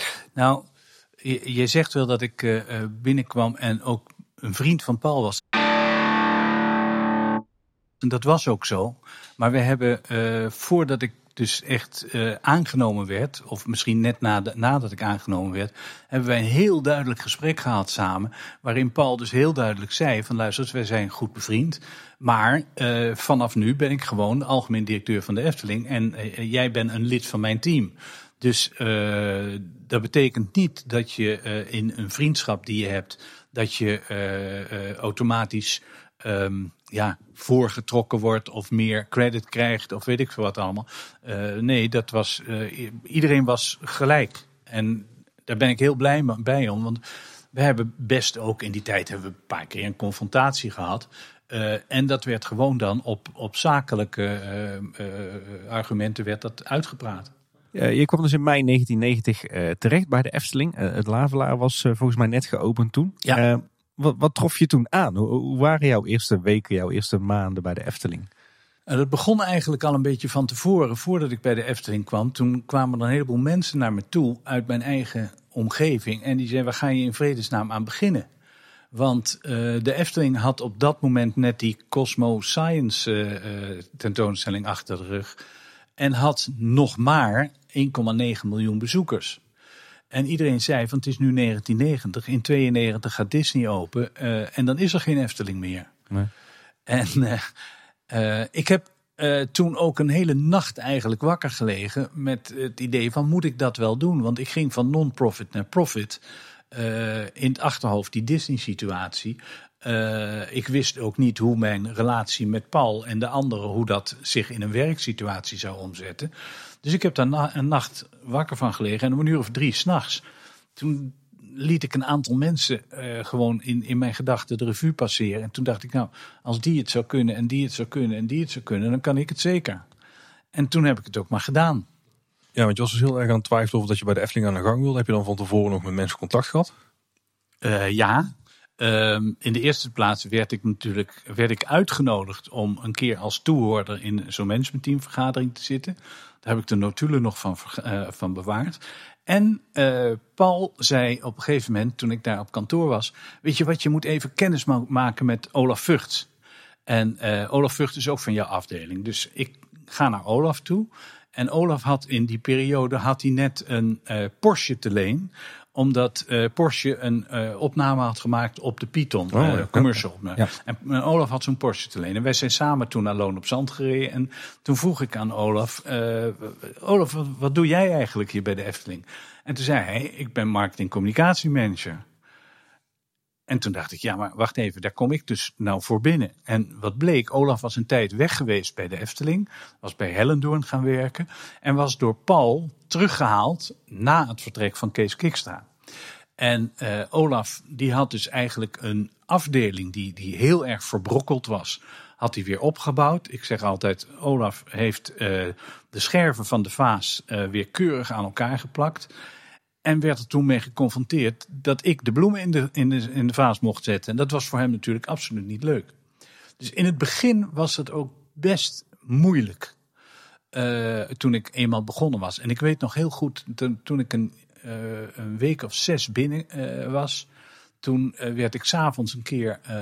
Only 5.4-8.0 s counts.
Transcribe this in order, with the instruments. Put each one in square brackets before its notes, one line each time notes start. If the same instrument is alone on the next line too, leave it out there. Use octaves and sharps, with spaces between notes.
[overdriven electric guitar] A2 D4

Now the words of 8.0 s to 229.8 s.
En dat was ook zo. Maar we hebben, eh, voordat ik dus echt eh, aangenomen werd, of misschien net na nadat ik aangenomen werd, hebben wij een heel duidelijk gesprek gehad samen. Waarin Paul dus heel duidelijk zei: van luister, wij zijn goed bevriend. Maar eh, vanaf nu ben ik gewoon algemeen directeur van de Efteling. En jij bent een lid van mijn team. Dus dat betekent niet dat je in een vriendschap die je hebt, dat je automatisch ehm, ja, voorgetrokken wordt of meer credit krijgt of weet ik veel wat allemaal. Eh, nee, dat was, eh, iedereen was gelijk. En daar ben ik heel blij bij om, want we hebben best ook in die tijd hebben we een paar keer een confrontatie gehad. Eh, en dat werd gewoon dan op, op zakelijke argumenten werd dat uitgepraat. Je kwam dus in mei 1990 eh, terecht bij de Efteling. Het Lavelaar was volgens mij net geopend toen. Ja. Wat, wat trof je toen aan? Hoe, waren jouw eerste weken, jouw eerste maanden bij de Efteling? En dat begon eigenlijk al een beetje van tevoren, voordat ik bij de Efteling kwam. Toen kwamen er een heleboel mensen naar me toe uit mijn eigen omgeving. En die zeiden, waar ga je in vredesnaam aan beginnen? Want eh, de Efteling had op dat moment net die Cosmo Science eh, eh, tentoonstelling achter de rug. En had nog maar 1,9 miljoen bezoekers. En iedereen zei van het is nu 1990, in 92 gaat Disney open eh, en dan is er geen Efteling meer. Nee. En eh, eh, ik heb toen ook een hele nacht eigenlijk wakker gelegen met het idee van moet ik dat wel doen? Want ik ging van non-profit naar profit. In het achterhoofd die Disney-situatie. Ik wist ook niet hoe mijn relatie met Paul en de anderen, hoe dat zich in een werksituatie zou omzetten. Dus ik heb daar na- een nacht wakker van gelegen en om een uur of drie s'nachts. Toen liet ik een aantal mensen eh, gewoon in, in mijn gedachten de revue passeren. En toen dacht ik, nou, als die het zou kunnen en die het zou kunnen en die het zou kunnen, dan kan ik het zeker. En toen heb ik het ook maar gedaan. Ja, want je was dus heel erg aan het twijfelen of dat je bij de Efteling aan de gang wilde. Heb je dan van tevoren nog met mensen contact gehad? Eh, ja, Ehm, in de eerste plaats werd ik natuurlijk werd ik uitgenodigd om een keer als toehoorder in zo'n managementteamvergadering te zitten. Daar heb ik de notulen nog van, eh, van bewaard. En eh, Paul zei op een gegeven moment, toen ik daar op kantoor was: Weet je wat, je moet even kennis ma- maken met Olaf Vught. En eh, Olaf Vught is ook van jouw afdeling. Dus ik ga naar Olaf toe. En Olaf had in die periode had hij net een Porsche te leen. Omdat eh, Porsche een eh, opname had gemaakt op de Python Oh, eh, ja. commercial. Ja. En, Olaf had zo'n Porsche te leen. En wij zijn samen toen naar Loon op Zand gereden. En toen vroeg ik aan Olaf: Olaf, wat, wat doe jij eigenlijk hier bij de Efteling? En toen zei hij: Ik ben marketing communicatiemanager. En toen dacht ik, ja, maar wacht even, daar kom ik dus nou voor binnen. En wat bleek, Olaf was een tijd weg geweest bij de Efteling, was bij Hellendoorn gaan werken en was door Paul teruggehaald na het vertrek van Kees Kikstra. En eh, Olaf, die had dus eigenlijk een afdeling die, die heel erg verbrokkeld was, had hij weer opgebouwd. Ik zeg altijd, Olaf heeft eh, de scherven van de vaas eh, weer keurig aan elkaar geplakt. En werd er toen mee geconfronteerd dat ik de bloemen in de, in, de, in de vaas mocht zetten. En dat was voor hem natuurlijk absoluut niet leuk. Dus in het begin was het ook best moeilijk. eh, toen ik eenmaal begonnen was. En ik weet nog heel goed, toen, toen ik een een week of zes binnen was, toen werd ik s'avonds een keer